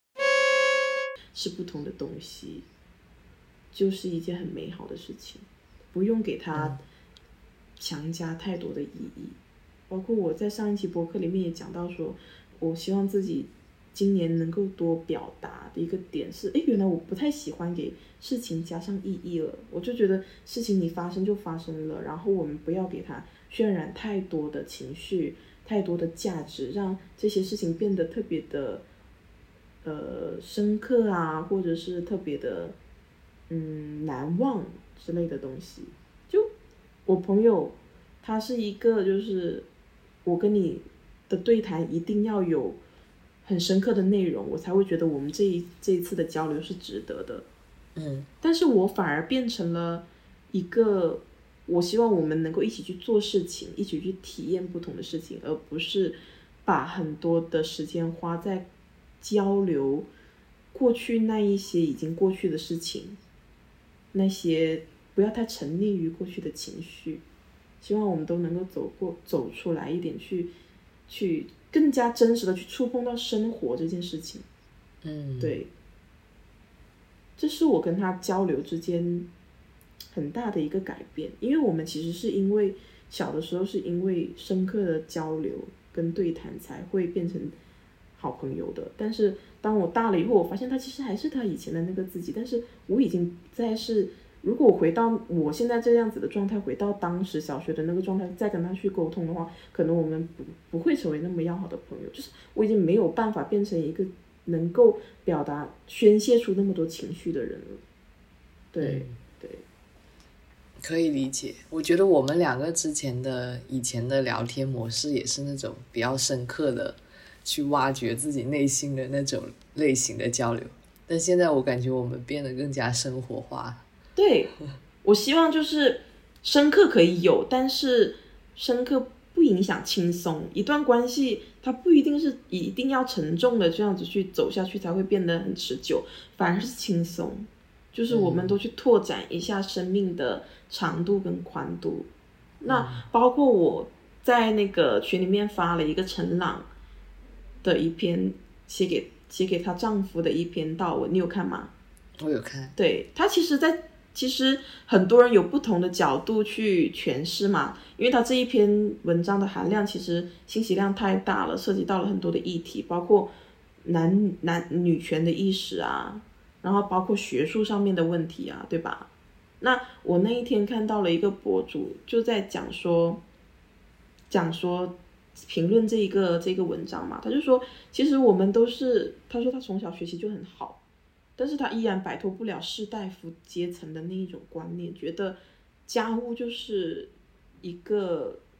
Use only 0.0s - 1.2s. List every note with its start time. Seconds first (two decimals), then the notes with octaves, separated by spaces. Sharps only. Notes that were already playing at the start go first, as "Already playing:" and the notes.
0.18 C5 C#5